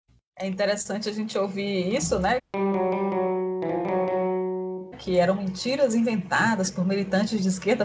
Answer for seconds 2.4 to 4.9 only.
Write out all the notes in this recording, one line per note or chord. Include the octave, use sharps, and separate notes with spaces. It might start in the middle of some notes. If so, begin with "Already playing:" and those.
G3
F#3
G3
F#3
E3
F3
G3
F#3
F#3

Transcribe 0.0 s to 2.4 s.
É interessante a gente ouvir isso, né?